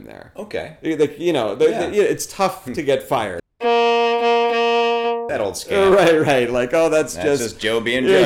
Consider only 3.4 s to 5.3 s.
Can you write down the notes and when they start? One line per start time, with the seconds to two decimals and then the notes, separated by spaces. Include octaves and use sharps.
3.63 A#3
4.22 A#3
4.52 A#3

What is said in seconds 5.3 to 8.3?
That old scam. right? Right. Like, oh, that's, That's just, just Joe being Joe.